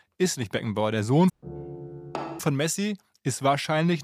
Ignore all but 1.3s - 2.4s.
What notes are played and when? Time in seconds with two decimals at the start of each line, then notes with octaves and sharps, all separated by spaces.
1.43 D2 C#3 F3 A3
2.15 E3